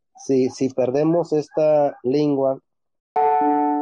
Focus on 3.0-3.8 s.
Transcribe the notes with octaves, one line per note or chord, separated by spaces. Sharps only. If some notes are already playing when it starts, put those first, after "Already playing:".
A4 F#5 A5
D4